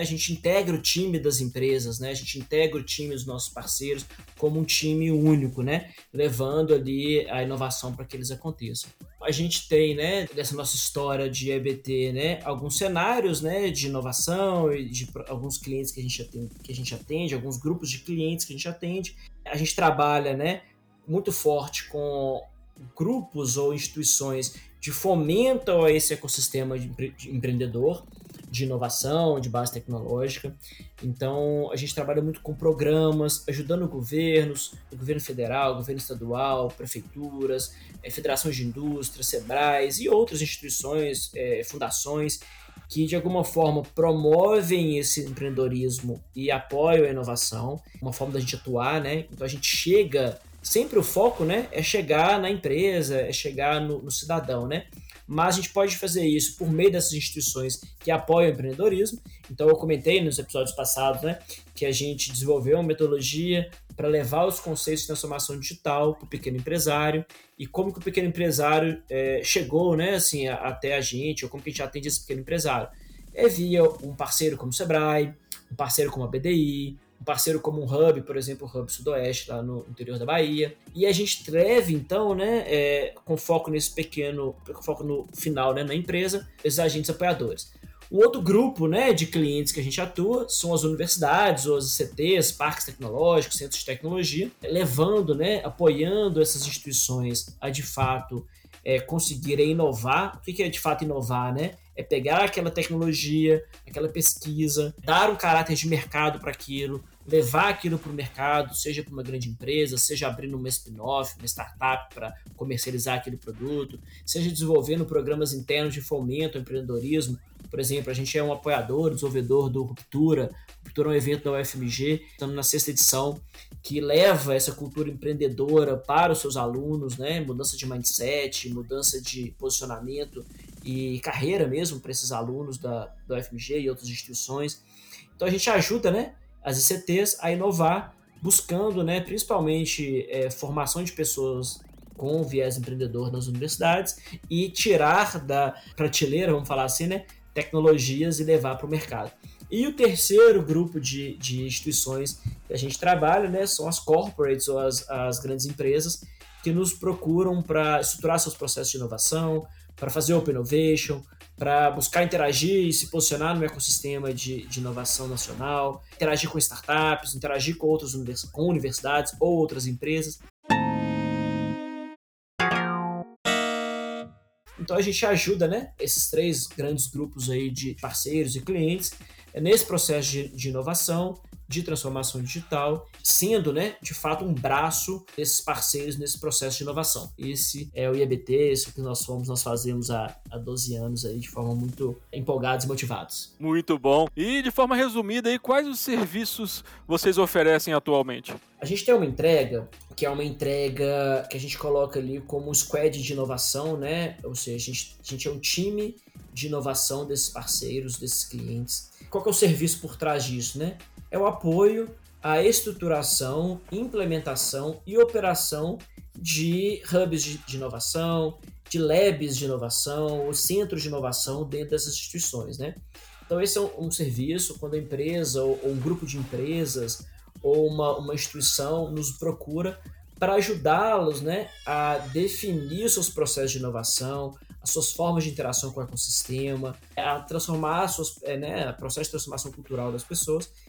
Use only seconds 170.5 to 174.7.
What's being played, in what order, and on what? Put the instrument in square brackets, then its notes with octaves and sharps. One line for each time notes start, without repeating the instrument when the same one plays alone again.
[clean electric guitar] D#2 A2 [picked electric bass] C4 [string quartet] D#4 [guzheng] A5 A#5
[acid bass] F3 [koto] F#4 G#4 F5
[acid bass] F3 [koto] A#3 A#4
[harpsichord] A#3 D#4 D#5 E5 F#5